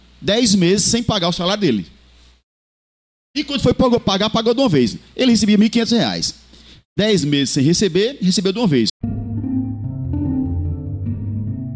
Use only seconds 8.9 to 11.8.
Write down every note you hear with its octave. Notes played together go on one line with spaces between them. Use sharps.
G#2 A#3
G#2
D4
G#2 C4
G#2
C3
F2
D4
D3 C4
F2
D3
G2
G#2 A#3
G#2
C3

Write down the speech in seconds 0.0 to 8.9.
10 meses sem pagar o salário dele. E quando foi pagar, pagou de uma vez. Ele recebia 1.500 reais. 10 meses sem receber, recebeu de uma vez.